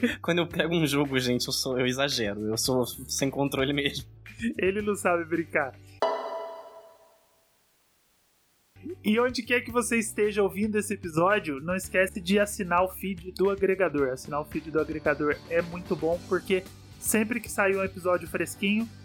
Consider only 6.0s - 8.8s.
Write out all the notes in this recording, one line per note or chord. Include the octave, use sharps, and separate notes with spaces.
E5 B5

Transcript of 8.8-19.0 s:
E onde quer que você esteja ouvindo esse episódio, não esquece de assinar o feed do agregador. Assinar o feed do agregador é muito bom porque sempre que sair um episódio fresquinho,